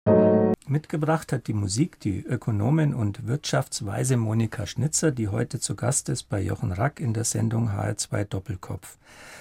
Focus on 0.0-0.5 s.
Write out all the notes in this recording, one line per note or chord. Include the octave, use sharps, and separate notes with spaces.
G#2 F#3 A3 D#5